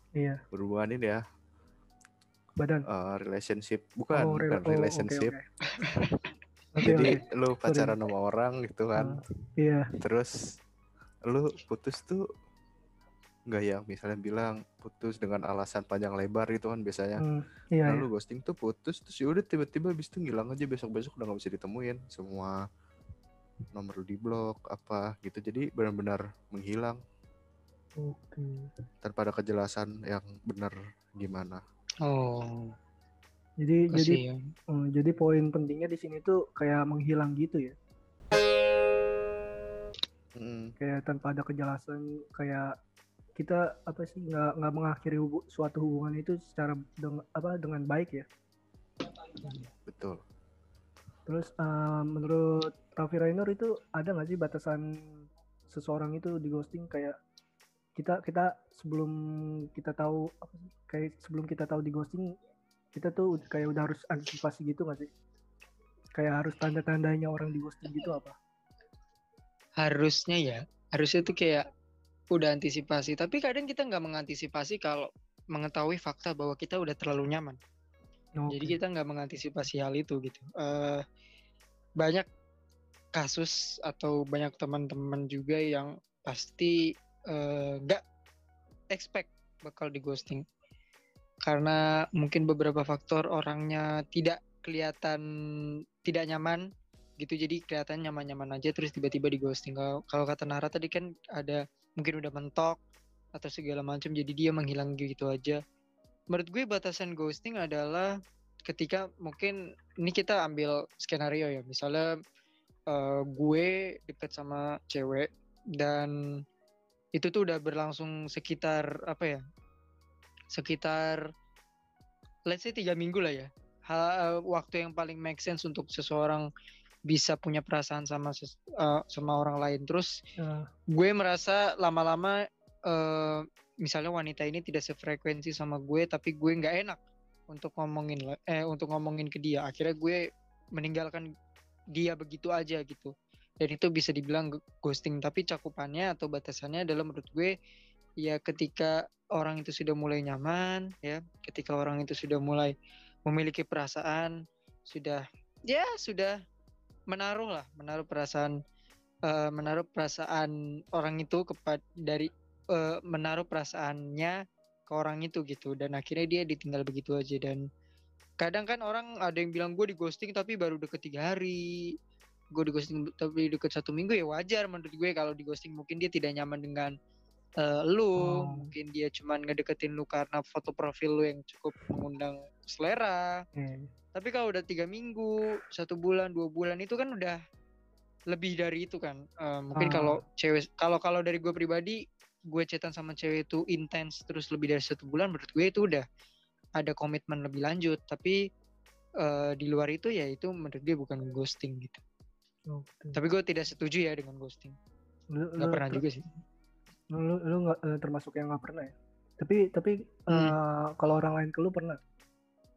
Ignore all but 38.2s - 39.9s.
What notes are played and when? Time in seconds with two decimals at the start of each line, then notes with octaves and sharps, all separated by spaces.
38.32 G#3 C5